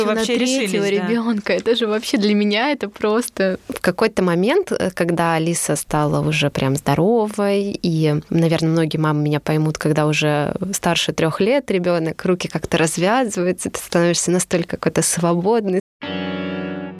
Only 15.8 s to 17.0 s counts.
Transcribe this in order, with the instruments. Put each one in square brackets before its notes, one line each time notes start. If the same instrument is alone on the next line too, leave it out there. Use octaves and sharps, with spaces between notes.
[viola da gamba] F#2 E3 F#3 [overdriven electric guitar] C#4 [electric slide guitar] D4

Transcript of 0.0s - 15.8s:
вообще на третьего решились, ребенка? Да? Это же вообще для меня это просто... В какой-то момент, э, когда Алиса стала уже прям здоровой, и, наверное, многие мамы меня поймут, когда уже старше трех лет ребенок, руки как-то развязываются, ты становишься настолько какой-то свободный